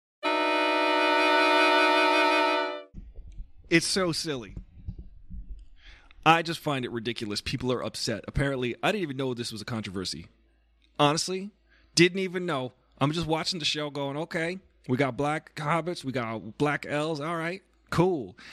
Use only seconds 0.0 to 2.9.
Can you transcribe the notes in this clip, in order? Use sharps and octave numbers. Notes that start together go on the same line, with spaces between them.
D4 D#4 F#4 B4 D5 E5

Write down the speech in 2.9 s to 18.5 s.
it's so silly. I just find it ridiculous. People are upset. Apparently, I didn't even know this was a controversy. Honestly, didn't even know. I'm just watching the show going, okay, we got black hobbits, we got black elves, all right, cool.